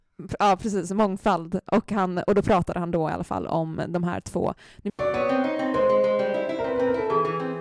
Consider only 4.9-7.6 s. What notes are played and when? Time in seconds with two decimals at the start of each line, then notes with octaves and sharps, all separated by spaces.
4.99 F#3 D5
5.14 B3 C#5
5.29 C4
5.44 D#4
5.59 C4
5.74 G#3 C5
5.89 G#3
6.04 G#3
6.19 G3
6.34 E4
6.49 E4
6.59 A#4
6.64 C4 B4
6.76 C4 B4
6.87 A#4
6.94 E4 A4
7.10 E3 G#4
7.25 E3
7.40 C4